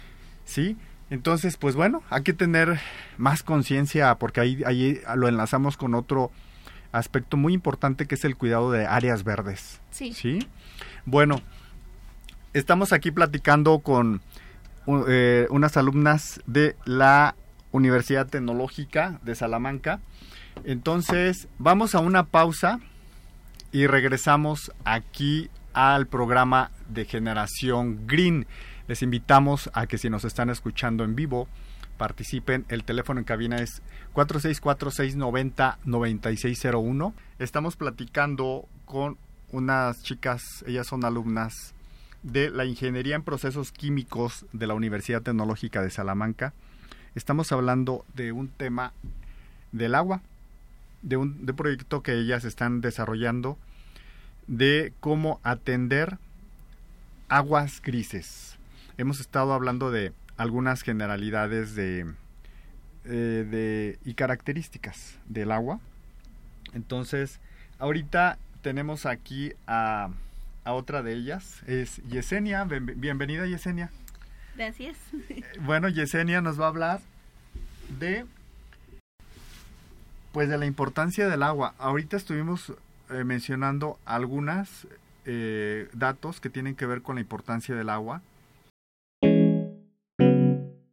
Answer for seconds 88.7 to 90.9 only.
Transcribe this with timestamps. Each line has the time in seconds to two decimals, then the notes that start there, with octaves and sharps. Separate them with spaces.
89.23 E3 G#3 C#4
90.19 C#3 F#3 B3